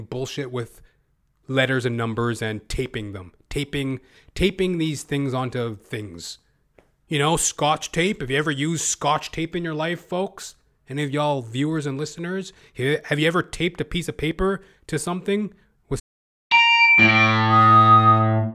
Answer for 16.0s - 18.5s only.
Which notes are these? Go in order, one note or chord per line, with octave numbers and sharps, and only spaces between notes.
A#5 D7
A2
D#6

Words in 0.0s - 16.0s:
bullshit with letters and numbers and taping them. Taping taping these things onto things. You know, scotch tape. Have you ever used scotch tape in your life, folks? Any of y'all viewers and listeners? Have you ever taped a piece of paper to something with